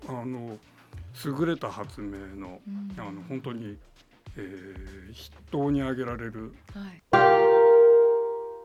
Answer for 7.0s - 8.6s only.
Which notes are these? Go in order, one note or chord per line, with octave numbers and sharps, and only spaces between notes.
F4 G4 A#4 F5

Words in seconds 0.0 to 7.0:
の優れた発明のうん。あの本当に、えー筆頭に挙げられるはい。